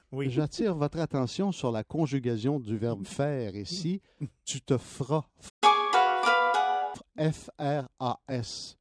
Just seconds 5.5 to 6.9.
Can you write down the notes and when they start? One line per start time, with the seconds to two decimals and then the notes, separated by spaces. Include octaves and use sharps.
5.63 G#4 C#5 G#5 D6
5.93 F#4 B4 F5 B5
6.23 B4 F5 B5 D6
6.54 G#4 D5 F#5